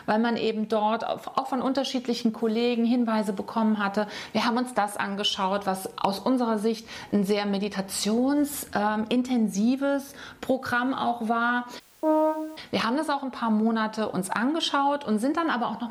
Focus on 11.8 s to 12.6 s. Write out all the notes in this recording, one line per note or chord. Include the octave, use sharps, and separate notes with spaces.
D#4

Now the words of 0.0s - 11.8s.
weil man eben dort auch von unterschiedlichen Kollegen Hinweise bekommen hatte. Wir haben uns das angeschaut, was aus unserer Sicht ein sehr meditationsintensives ähm, Programm auch war.